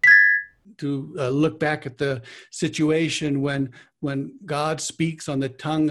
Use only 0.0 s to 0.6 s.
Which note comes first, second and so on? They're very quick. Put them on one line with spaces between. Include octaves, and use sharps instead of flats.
B6 G#6 A6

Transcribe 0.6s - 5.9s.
to uh, look back at the situation when, when God speaks on the tongue